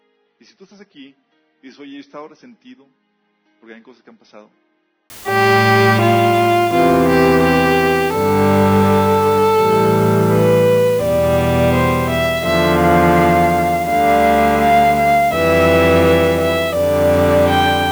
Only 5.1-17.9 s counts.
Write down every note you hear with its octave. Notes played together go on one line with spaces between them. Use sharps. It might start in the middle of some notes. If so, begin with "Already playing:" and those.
A2 G3 G4
F4
E2 C3 E3 F4
G4
G4
G2 D3 G3 A4
A2 E3 G3
B4
E2 B2 G3 D5
C5
E5
E2 D3 F3 E5
F5
D2 D3 G3 F5
F5
F5
F2 E3 G3 E5
E5
E5
F2 D3 G3 D5
G5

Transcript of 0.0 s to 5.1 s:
Y si tú estás aquí y dices, oye, yo estaba resentido porque hay cosas que han pasado,